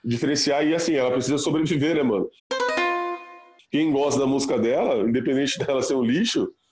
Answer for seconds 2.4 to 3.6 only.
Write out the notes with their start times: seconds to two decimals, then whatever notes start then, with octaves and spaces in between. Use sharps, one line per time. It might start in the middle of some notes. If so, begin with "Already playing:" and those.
2.51 C5
2.60 B4
2.68 D#5
2.77 F4